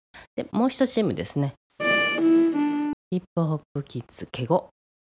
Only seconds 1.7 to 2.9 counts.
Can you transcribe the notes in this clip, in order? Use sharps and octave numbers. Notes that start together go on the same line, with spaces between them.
D5
E4
D4